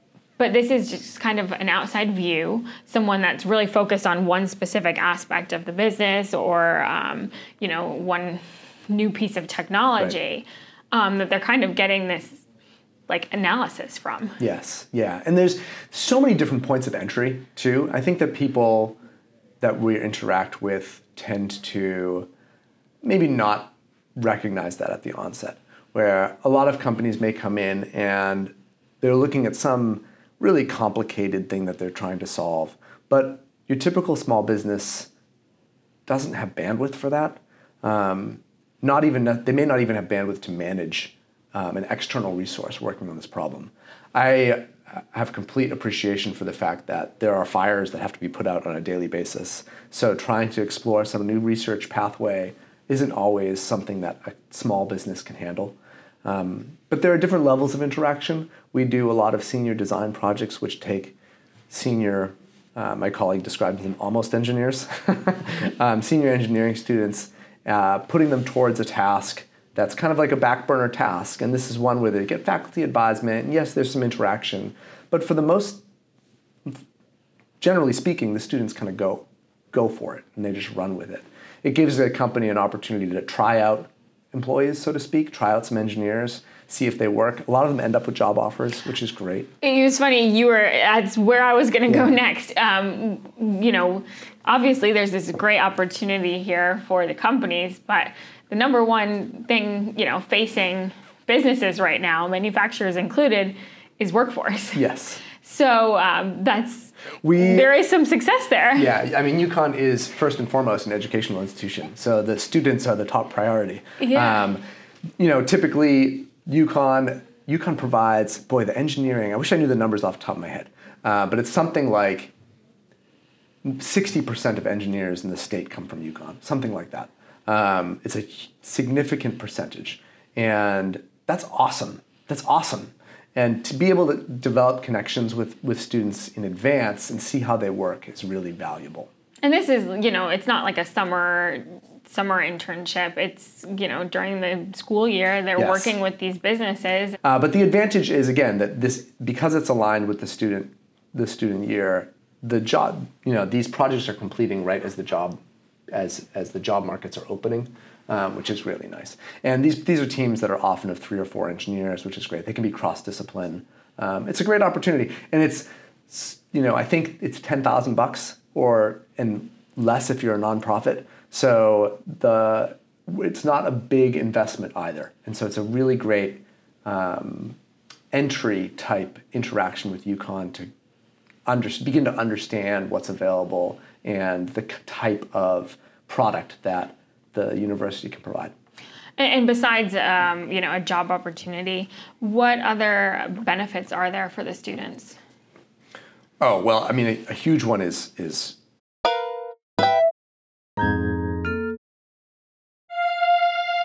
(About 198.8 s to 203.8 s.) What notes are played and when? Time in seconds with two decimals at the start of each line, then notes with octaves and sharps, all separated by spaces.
199.05 A#4 B4 F5
199.79 B4 E5 G5
200.77 F2 G#2 C4 D#4 G#4 A#5 G6 G#6
201.45 A#3 A4 F6
202.88 F5